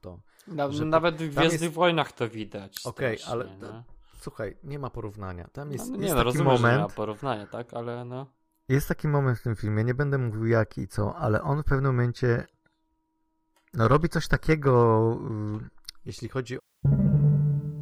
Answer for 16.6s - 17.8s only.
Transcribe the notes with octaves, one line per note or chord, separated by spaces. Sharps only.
C#3
G#3
G3
D#3
D3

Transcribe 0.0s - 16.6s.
to. że nawet w Gwiezdnych jest... Wojnach to widać. Okej, okay, ale no. słuchaj, nie ma porównania. Tam jest, no, nie, jest no, taki rozumiem, moment. nie ma porównania, tak, ale no. Jest taki moment w tym filmie, nie będę mówił jaki i co, ale on w pewnym momencie no, robi coś takiego, y, jeśli chodzi